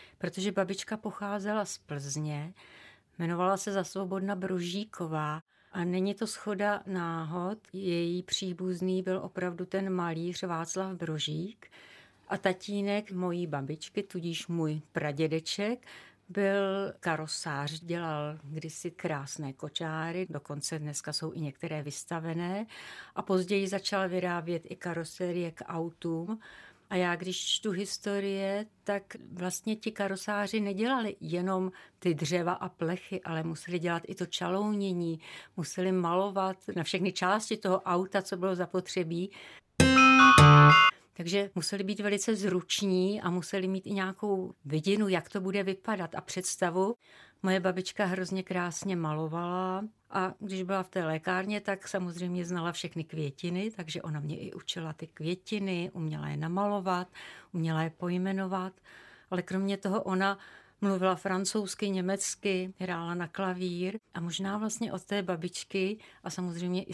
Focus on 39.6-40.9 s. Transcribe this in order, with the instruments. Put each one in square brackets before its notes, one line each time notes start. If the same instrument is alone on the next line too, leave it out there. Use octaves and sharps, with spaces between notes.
[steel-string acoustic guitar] C4
[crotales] E6 D#7
C#6 D#6 F#6
[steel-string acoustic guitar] D3 [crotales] D#6
[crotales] C7 F7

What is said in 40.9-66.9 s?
Takže museli být velice zruční a museli mít i nějakou vidinu, jak to bude vypadat a představu. Moje babička hrozně krásně malovala a když byla v té lékárně, tak samozřejmě znala všechny květiny, takže ona mě i učila ty květiny, uměla je namalovat, uměla je pojmenovat, ale kromě toho ona mluvila francouzsky, německy, hrála na klavír a možná vlastně od té babičky a samozřejmě i